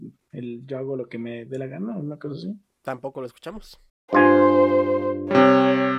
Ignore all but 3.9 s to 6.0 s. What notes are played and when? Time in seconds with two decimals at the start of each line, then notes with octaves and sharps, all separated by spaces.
4.13 G2 F4 C5 G#5
5.31 C3 G3 C#5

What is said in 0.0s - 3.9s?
El Yo hago lo que me dé la gana, una cosa así. Tampoco lo escuchamos.